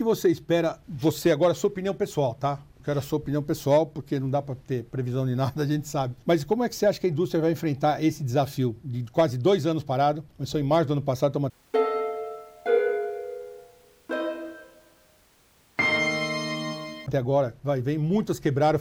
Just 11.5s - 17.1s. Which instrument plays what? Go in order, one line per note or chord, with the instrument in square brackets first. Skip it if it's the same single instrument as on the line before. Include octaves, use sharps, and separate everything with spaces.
[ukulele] A4 D#5 F5
G#4 A#4 B4 F5
E4 C5 D#5
[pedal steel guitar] D#3 A3 A#3 [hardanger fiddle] D#5 C6 [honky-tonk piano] C7